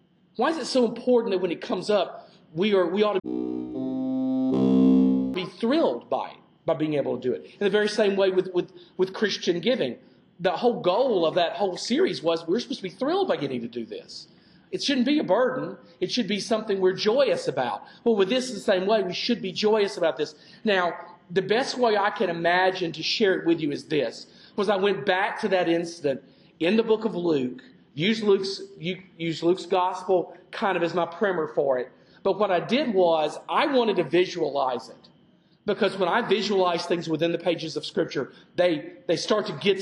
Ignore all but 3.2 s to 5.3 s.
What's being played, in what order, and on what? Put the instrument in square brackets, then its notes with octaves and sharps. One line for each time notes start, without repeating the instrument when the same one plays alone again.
[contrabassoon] B1
C3
C2